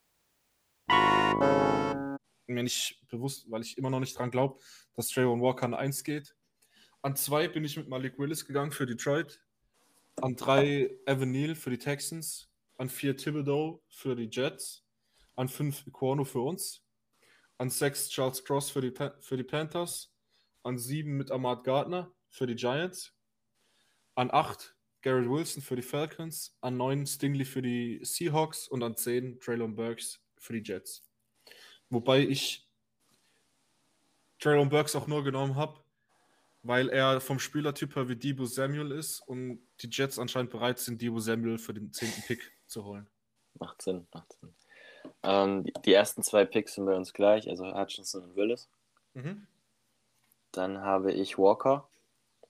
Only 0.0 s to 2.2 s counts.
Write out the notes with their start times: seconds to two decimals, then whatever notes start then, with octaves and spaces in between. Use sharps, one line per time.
0.90 G#1 F4 F#4 A#5 B5 C#6
1.41 C#3 C#4 A4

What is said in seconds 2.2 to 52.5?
mir nicht bewusst, weil ich immer noch nicht dran glaube, dass Trayvon Walker an 1 geht. An 2 bin ich mit Malik Willis gegangen für Detroit. An 3 Evan Neal für die Texans. An 4 Thibodeau für die Jets. An 5 Equano für uns. An 6 Charles Cross für die, für die Panthers. An 7 mit Ahmad Gardner für die Giants. An 8 Garrett Wilson für die Falcons. An 9 Stingley für die Seahawks. Und an 10 Traylon Burks für die Jets. Wobei ich Traylon Burks auch nur genommen habe, weil er vom Spielertyp her wie Debo Samuel ist und die Jets anscheinend bereit sind, Debo Samuel für den zehnten Pick zu holen. Macht Sinn, macht Sinn. Ähm, die, die, ersten zwei Picks sind bei uns gleich, also Hutchinson und Willis. Mhm. Dann habe ich Walker.